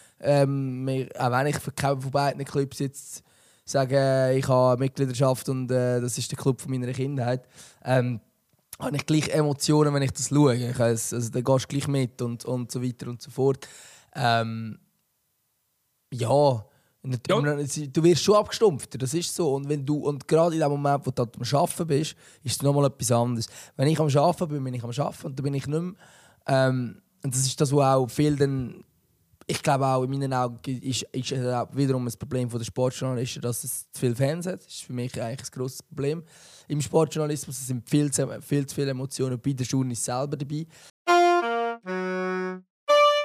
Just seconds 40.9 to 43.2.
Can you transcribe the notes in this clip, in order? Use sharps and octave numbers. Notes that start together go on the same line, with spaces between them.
F4
A#3
F#3
D5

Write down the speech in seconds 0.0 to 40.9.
ähm, auch wenn ich von beiden Clubs jetzt sage, ich habe Mitgliedschaft und äh, das ist der Club von meiner Kindheit, ähm, habe ich gleich Emotionen, wenn ich das schaue. Ich also, also, dann gehst du gleich mit und, und so weiter und so fort. Ähm, ja, du wirst schon abgestumpft, das ist so. Und, wenn du, und gerade in dem Moment, wo du am Arbeiten bist, ist es nochmal etwas anderes. Wenn ich am Arbeiten bin, bin ich am Arbeiten und dann bin ich nicht mehr. Ähm, und das ist das, was auch viel dann ich glaube auch, in meinen Augen ist, es wiederum ein Problem der Sportjournalisten, dass es zu viel Fans hat. Das ist für mich eigentlich ein grosses Problem. Im Sportjournalismus es sind viel zu, viel zu viele Emotionen bei der Journalist selber dabei.